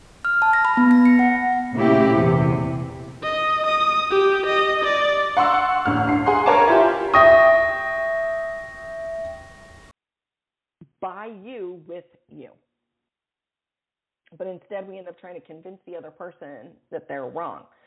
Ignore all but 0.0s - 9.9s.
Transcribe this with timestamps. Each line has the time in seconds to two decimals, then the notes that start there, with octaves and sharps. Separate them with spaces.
0.25 F6
0.42 A5
0.53 A#6
0.65 B5
0.77 B3
0.91 A#6
1.06 C#7
1.19 F#5
1.74 A#2 C#3 A3 A#3 E4 G4
2.11 E2 C3
3.23 D#5
3.66 D#6
4.11 G4
4.46 D#5
4.84 D5
5.37 F#5 C6 C#6 E6
5.86 A1 D2 F6
6.07 G2 C7
6.26 G#4 F#5 C6
6.45 A#4 B4 C#5 G#5 A5 D6
6.68 E4 F4 G4
7.14 E5 G5 C#6 D#6 A#6